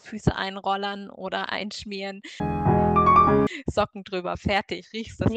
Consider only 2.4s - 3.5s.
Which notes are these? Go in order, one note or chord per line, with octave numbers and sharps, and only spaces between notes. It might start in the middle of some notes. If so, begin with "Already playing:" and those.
Already playing: E2 D3 G#3 G#5
E2 B2 G#3
D6
C#6
D6
C#3 G#3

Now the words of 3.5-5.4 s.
Socken drüber, fertig, riechst das Ja.